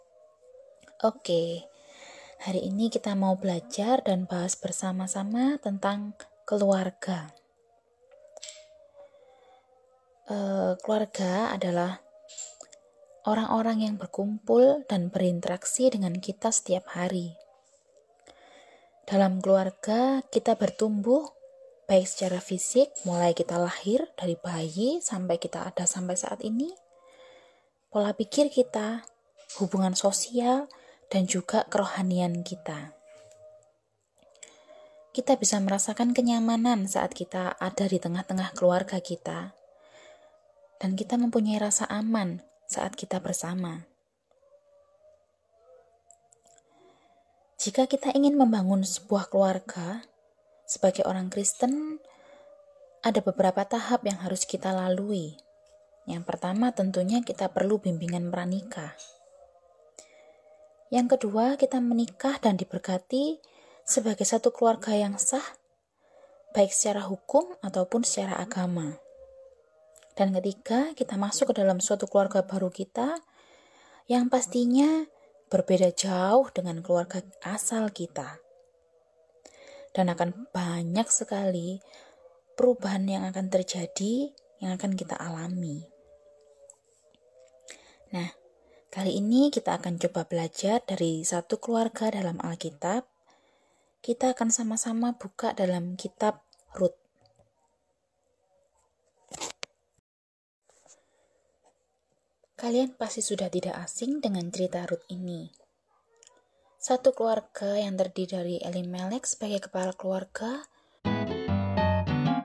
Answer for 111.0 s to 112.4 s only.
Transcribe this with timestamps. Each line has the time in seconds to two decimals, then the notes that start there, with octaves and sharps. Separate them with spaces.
111.05 A2 G#3 B3 B4
111.27 C4 F#4 A4
111.48 G2 G3 A#3 B3
111.77 F#2 F#3 D#5 A5
112.07 D3 F#3 B3 D4
112.25 A#3 C4 C#4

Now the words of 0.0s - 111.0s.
Oke, hari ini kita mau belajar dan bahas bersama-sama tentang keluarga. Uh, keluarga adalah orang-orang yang berkumpul dan berinteraksi dengan kita setiap hari. Dalam keluarga, kita bertumbuh baik secara fisik, mulai kita lahir dari bayi sampai kita ada sampai saat ini. Pola pikir kita, hubungan sosial, dan juga kerohanian kita. Kita bisa merasakan kenyamanan saat kita ada di tengah-tengah keluarga kita, dan kita mempunyai rasa aman saat kita bersama. Jika kita ingin membangun sebuah keluarga, sebagai orang Kristen, ada beberapa tahap yang harus kita lalui. Yang pertama, tentunya kita perlu bimbingan pranikah. Yang kedua, kita menikah dan diberkati sebagai satu keluarga yang sah, baik secara hukum ataupun secara agama. Dan ketiga, kita masuk ke dalam suatu keluarga baru kita yang pastinya berbeda jauh dengan keluarga asal kita. Dan akan banyak sekali perubahan yang akan terjadi, yang akan kita alami. Nah, kali ini kita akan coba belajar dari satu keluarga dalam Alkitab. Kita akan sama-sama buka dalam kitab Rut. Kalian pasti sudah tidak asing dengan cerita Ruth ini. Satu keluarga yang terdiri dari Elimelek sebagai kepala keluarga,